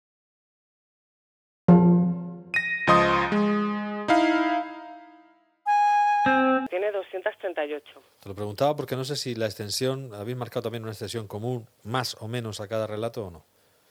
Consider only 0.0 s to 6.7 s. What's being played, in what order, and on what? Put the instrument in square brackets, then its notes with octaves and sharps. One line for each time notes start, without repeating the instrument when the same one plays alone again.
[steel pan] F3
[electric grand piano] A#6 D#7
C#2 F3 D#5 C6 D#6
G#3
D#4 E4 F5
[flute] G#5
[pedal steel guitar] C4